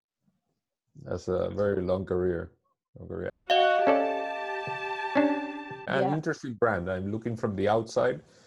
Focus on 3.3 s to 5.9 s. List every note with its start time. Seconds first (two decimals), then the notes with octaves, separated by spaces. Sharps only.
3.50 F#4 D#5 F5 F#5
3.87 C#4 G4 A4 D5 A5
5.15 C#4 D4